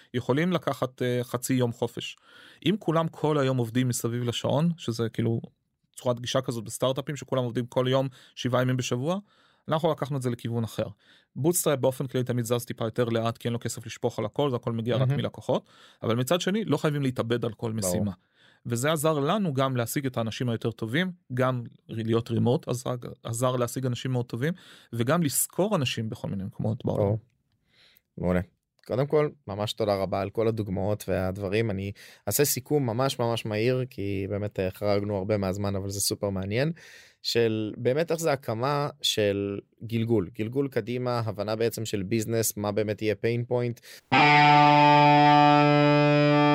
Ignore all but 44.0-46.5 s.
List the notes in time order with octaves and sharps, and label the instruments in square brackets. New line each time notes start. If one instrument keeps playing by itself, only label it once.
[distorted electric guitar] C3
D3